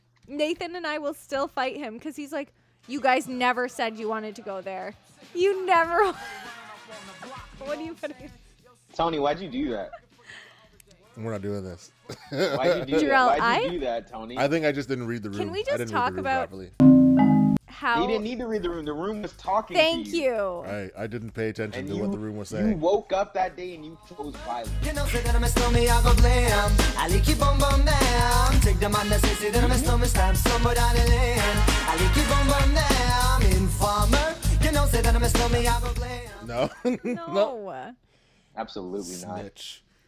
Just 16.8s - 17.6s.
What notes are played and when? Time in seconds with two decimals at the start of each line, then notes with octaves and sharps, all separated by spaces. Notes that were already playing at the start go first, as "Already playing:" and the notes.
Already playing: F2 D3 F3 C4 D#4
17.17 D#3 G#3 D#4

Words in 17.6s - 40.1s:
how he didn't need to read the room. The room was talking Thank to you. you. I I didn't pay attention And to you, what the room was saying. you woke up that day and you chose violence. You know, say that I'm a stormy, I go blam. I like you boom boom down. Take the man that say that I'm a stormy, stamp somewhere down the lane. I like you boom boom down. Informer. You know, say that I'm a stormy, I go blam. No. no. No. Absolutely not.